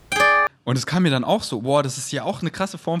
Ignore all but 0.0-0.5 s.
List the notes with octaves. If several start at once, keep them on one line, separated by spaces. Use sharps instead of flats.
G#4 D5 G5